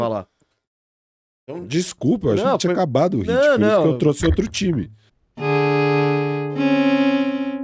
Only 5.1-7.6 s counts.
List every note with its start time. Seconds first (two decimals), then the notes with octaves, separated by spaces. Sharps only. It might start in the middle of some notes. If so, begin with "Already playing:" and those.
5.40 D3 G#4
6.54 C4 C#4